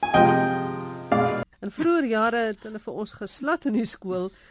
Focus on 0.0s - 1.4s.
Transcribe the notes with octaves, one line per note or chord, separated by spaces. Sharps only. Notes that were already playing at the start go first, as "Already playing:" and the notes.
G#5
C3 F3 G#3 D#5 G5
B2 G#3 D5 F5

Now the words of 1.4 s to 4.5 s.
In vroeë jare het hulle vir ons geslat in die skool